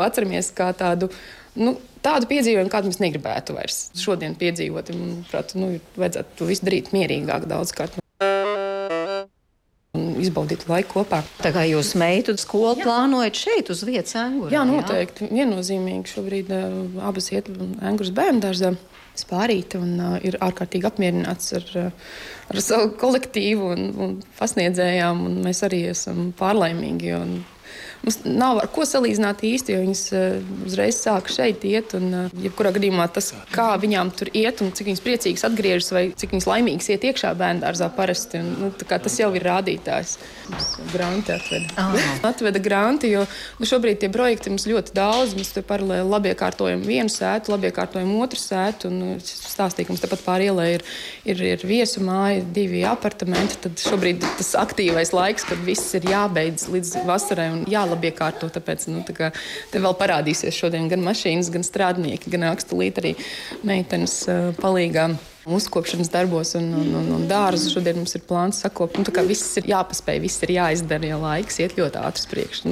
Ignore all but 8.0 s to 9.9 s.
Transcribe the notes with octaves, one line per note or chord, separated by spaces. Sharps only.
G3
G#3
G3
E3
G3